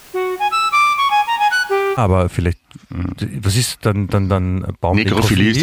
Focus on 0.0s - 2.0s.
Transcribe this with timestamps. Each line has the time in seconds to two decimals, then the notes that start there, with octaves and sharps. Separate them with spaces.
0.14 F#4
0.39 G#5
0.51 E6
0.72 D6
0.98 C#6
1.11 G#5
1.27 A#5
1.39 G#5
1.51 F#6
1.70 G4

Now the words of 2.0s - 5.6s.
aber vielleicht, was ist dann, dann, dann Baum Nekrophilie ist